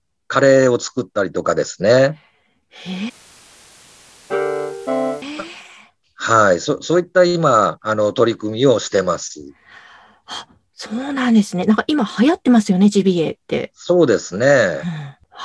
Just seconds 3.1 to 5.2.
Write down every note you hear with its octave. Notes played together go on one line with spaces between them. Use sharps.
D3 G4 A4 A#4
D3 C4 E5